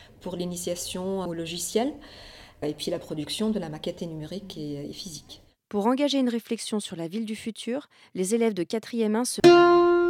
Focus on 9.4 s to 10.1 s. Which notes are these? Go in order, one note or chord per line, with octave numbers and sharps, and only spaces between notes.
F4